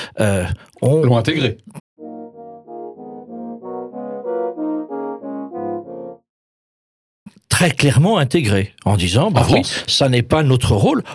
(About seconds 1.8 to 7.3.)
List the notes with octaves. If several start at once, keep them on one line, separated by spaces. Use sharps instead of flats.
A#2 F#3 A#3 D#4 A#4
F#2 D#3 A#3
D#3 A#3 F4 G#4
F2 D#3 G#3 B3
G#2 F3 A#3
B2 F#3 B3 F#4 A#4
C#3 G#3 B3
F#3 A#3 F4 B4
F3 A#3 D#4
D#3 A#3 C#4 G#4
A#2 G#3 C#4
G#2 F3 B3 F4
F2 C#3 F3 A#3